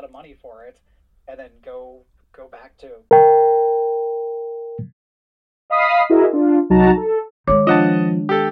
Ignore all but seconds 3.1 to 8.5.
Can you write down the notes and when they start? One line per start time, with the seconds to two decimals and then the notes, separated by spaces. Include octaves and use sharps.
3.11 A#4 G5
5.70 D#5 F5 B5 D#6 B6 C7
6.10 E4 F#4 G#4 A#4 D#5 E5
6.32 D4 F4
6.70 C2 F#3 D#4 F#4 A5 A#5
6.97 A4
7.48 D#3 G#3 C#5 D6
7.67 F3 D4 D#5 F#5 A5
8.29 G4 A4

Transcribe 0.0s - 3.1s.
of money for it, and then go go back to